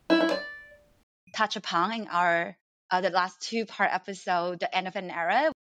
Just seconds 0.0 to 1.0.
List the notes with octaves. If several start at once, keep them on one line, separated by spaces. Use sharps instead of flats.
E4
E4
D5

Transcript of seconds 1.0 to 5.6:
touch upon in our uh, the last two part episode, the end of an era.